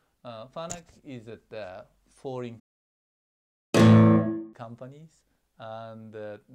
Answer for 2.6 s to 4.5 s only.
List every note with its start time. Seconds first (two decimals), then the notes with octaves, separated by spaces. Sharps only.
3.74 E2
3.77 C3
3.79 A2